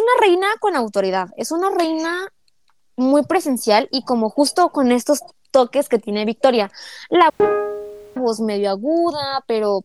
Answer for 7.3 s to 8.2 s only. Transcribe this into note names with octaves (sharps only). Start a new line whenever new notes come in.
G#4